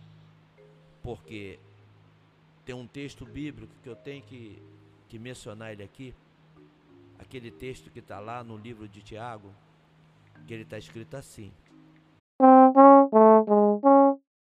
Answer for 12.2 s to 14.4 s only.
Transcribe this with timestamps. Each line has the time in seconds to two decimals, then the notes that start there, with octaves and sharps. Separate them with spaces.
12.41 C4
12.76 C#4
13.13 A3
13.48 G#3
13.84 C#4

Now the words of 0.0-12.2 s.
Porque tem um texto bíblico que eu tenho que, que mencionar ele aqui, aquele texto que está lá no livro de Tiago, que ele está escrito assim: